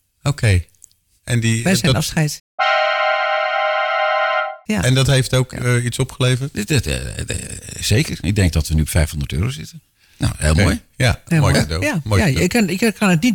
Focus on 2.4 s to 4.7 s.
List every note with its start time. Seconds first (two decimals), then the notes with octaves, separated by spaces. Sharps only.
2.59 D#5 E5 F#5 G5 C6 F6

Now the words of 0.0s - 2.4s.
Oké. En die, Wij zijn dat, afscheid.